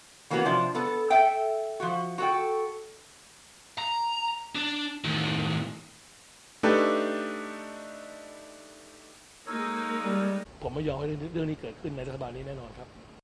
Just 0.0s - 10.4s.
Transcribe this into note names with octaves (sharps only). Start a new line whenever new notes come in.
E3 A#3 B3 C#4 F#4
C3 F3 D4
B3 A4
A4 E5 G5
F3 F#4
F#4 A4 G5
A#5
D4
A2 D#3
A3 D4 D#4 G4 A4 B4
G#3 A#3 D#4 A4 A#4 C#5
G3